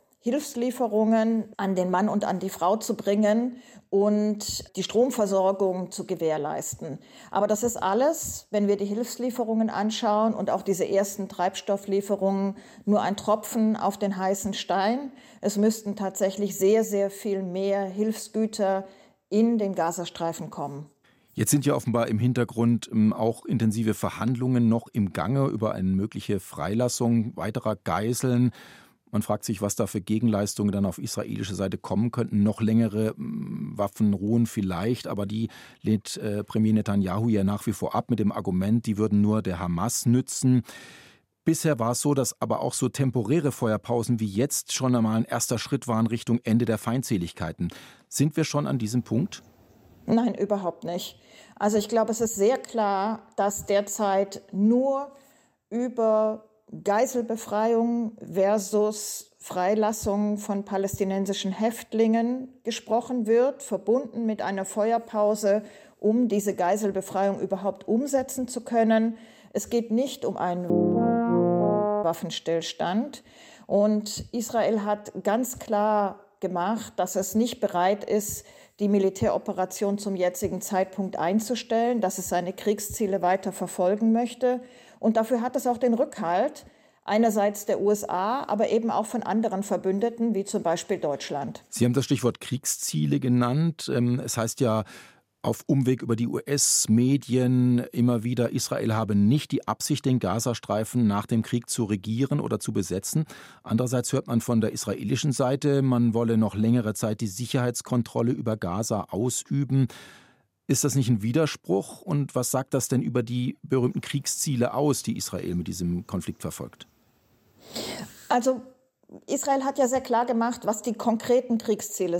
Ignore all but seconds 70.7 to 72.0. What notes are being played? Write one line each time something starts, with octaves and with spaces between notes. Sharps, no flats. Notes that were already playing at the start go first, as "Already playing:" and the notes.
Already playing: G#2 F3
A#3
A#2 F3
G#3